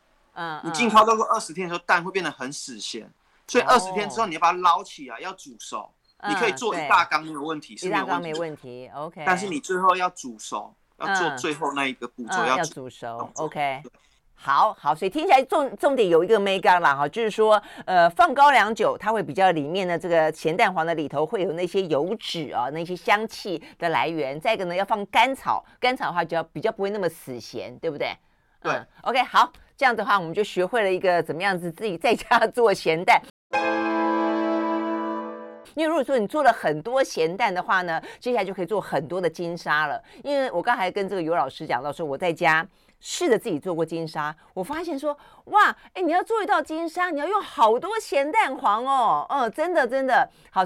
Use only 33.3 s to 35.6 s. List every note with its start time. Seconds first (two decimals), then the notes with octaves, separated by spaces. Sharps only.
33.53 A3 E4 B4 C5 D5 G#5 D#7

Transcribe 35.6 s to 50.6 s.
因为如果说你做了很多咸蛋的话呢，接下来就可以做很多的金沙了。因为我刚才跟这个尤老师讲到说，我在家。试着自己做过金沙，我发现说，哇，哎，你要做一道金沙，你要用好多咸蛋黄哦，嗯，真的真的好。